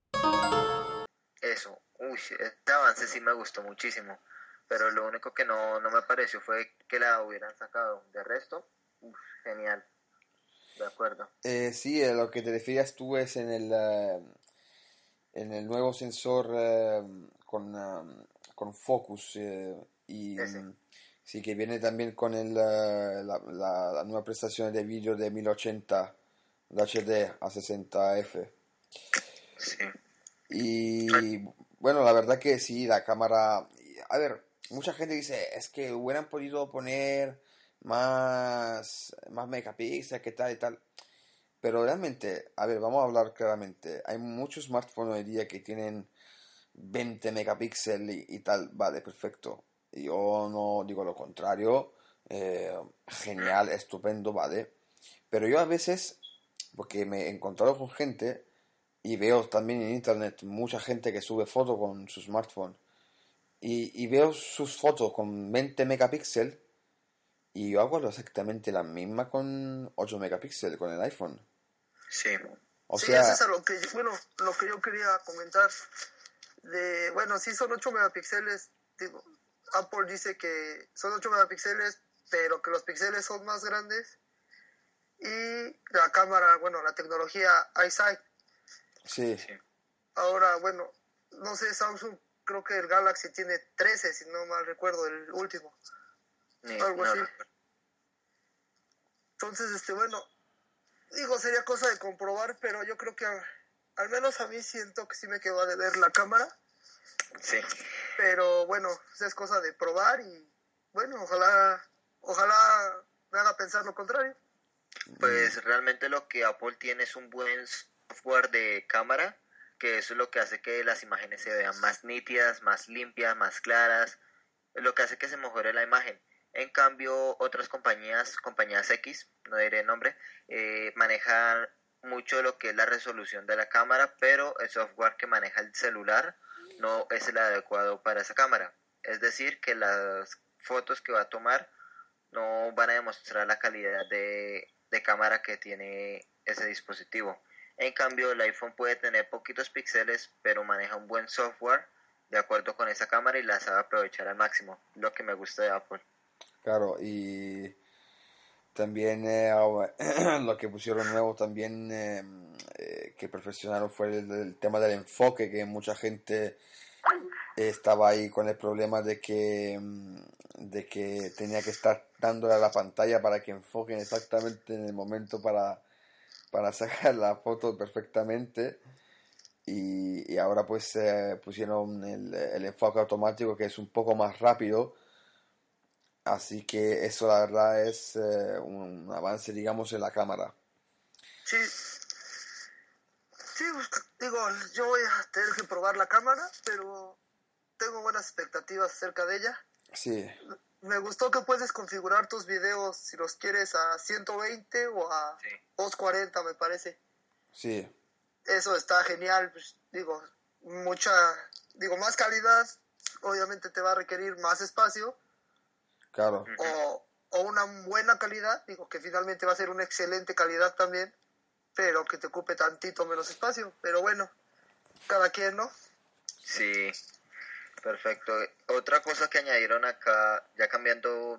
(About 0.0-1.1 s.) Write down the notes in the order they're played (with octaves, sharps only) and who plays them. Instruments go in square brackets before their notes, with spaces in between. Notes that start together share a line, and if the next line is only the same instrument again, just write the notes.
[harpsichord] C#5
D#4
C#5
F5
A4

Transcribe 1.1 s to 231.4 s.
Eso, uy, este avance sí me gustó muchísimo, pero lo único que no, no me pareció fue que la hubieran sacado. De resto, uf, genial. De acuerdo. Eh, sí, a lo que te refieres tú es en el, eh, en el nuevo sensor eh, con, eh, con focus eh, y sí que viene también con el, eh, la, la- la nueva prestación de vídeo de 1080 de HD a 60F. Sí. Y bueno, la verdad que sí, la cámara... A ver, mucha gente dice, es que hubieran podido poner más, más megapíxeles, que tal y tal. Pero realmente, a ver, vamos a hablar claramente. Hay muchos smartphones hoy día que tienen 20 megapíxeles y, tal. Vale, perfecto. Yo no digo lo contrario. eh, genial, estupendo, vale. Pero yo a veces, porque me he encontrado con gente y veo también en internet mucha gente que sube fotos con su smartphone y, y veo sus fotos con 20 megapíxeles y yo hago exactamente la misma con 8 megapíxeles con el iPhone. Sí. O sí, sea, eso es lo que, yo- bueno, lo que yo quería comentar. De, bueno, sí son 8 megapíxeles. Digo, Apple dice que son 8 megapíxeles, pero que los píxeles son más grandes. Y la cámara, bueno, la tecnología iSight. sí, Sí. Ahora, bueno, no sé, Samsung, creo que el Galaxy tiene 13, si no mal recuerdo, el último. Algo no así. Entonces, este, bueno, digo, sería cosa de comprobar, pero yo creo que a- al menos a mí siento que sí me quedó de ver la cámara. Sí. Pero bueno, es cosa de probar y bueno, ojalá, ojalá me haga pensar lo contrario. Pues realmente lo que Apple tiene es un buen software de cámara, que eso es lo que hace que las imágenes se vean más nítidas, más limpias, más claras, lo que hace que se mejore la imagen. En cambio, otras compañías, compañías X, no diré nombre, eh, manejan mucho lo que es la resolución de la cámara, pero el software que maneja el celular no es el adecuado para esa cámara. Es decir, que las fotos que va a tomar no van a demostrar la calidad de, de cámara que tiene ese dispositivo. En cambio, el iPhone puede tener poquitos píxeles, pero maneja un buen software de acuerdo con esa cámara y la sabe aprovechar al máximo, lo que me gusta de Apple. Claro, y también eh, ahora, lo que pusieron nuevo también eh, eh, que perfeccionaron fue el, tema del enfoque, que mucha gente estaba ahí con el problema de que mm, de que tenía que estar dándole a la pantalla para que enfoquen exactamente en el momento para, para sacar la foto perfectamente. Y, ahora pues eh, pusieron el enfoque automático que es un poco más rápido así que eso la verdad es eh, un avance digamos en la cámara Sí. Sí, pues, digo, yo voy a tener que probar la cámara, pero tengo buenas expectativas acerca de ella. sí Me gustó que puedes configurar tus videos si los quieres a 120 o a Sí. 240, me parece. sí Eso está genial, pues, digo, mucha, digo, más calidad, obviamente te va a requerir más espacio, claro o, o una buena calidad, digo que finalmente va a ser una excelente calidad también, pero que te ocupe tantito menos espacio, pero bueno, cada quien, ¿no? Sí, perfecto. Otra cosa que añadieron acá, ya cambiando,